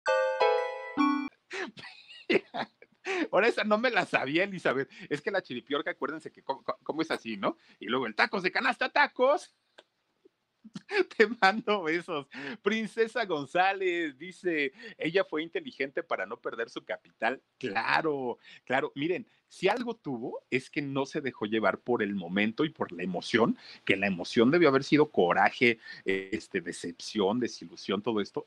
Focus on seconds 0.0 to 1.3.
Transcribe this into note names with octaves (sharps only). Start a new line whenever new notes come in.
C5 D#5 A5 D6 F#6 G6
A4 B4 C5 E5 G#5 B5
B6
C4 D4 C#6 D7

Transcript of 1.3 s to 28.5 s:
Ahora esa no me la sabía, Elizabeth. Es que la chiripiorca, acuérdense que cómo es así, ¿no? Y luego el tacos de canasta, tacos. Te mando besos. Princesa González dice, ella fue inteligente para no perder su capital. Claro, claro. Miren, si algo tuvo es que no se dejó llevar por el momento y por la emoción, que la emoción debió haber sido coraje, este, decepción, desilusión, todo esto.